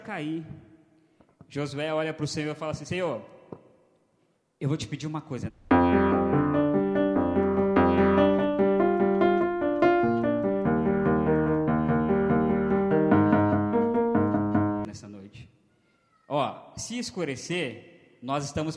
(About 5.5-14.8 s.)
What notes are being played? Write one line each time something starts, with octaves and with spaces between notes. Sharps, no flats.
F2
G3
F2
D3
D4
G3
D4
F2
G3
G3
F2
G3
D4
D4
G3
F4
G3
F4
F4
D4
F4
A#2
D4
G3
D#2
G3
D#2
D#3
D#3
D#2
D#2
G3
D#2
G3
G3
D#3
G#2
G#2
G#2
A#3
A#3
G#2
G#2
G#2